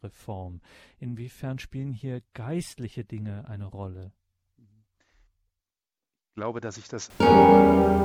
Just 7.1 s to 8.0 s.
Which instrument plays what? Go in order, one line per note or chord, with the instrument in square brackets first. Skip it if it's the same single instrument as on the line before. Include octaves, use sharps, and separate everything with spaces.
[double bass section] E2 G3 [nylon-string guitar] B3 C#4 A#4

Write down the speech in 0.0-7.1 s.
Reform. Inwiefern spielen hier geistliche Dinge eine Rolle? Ich glaube, dass ich das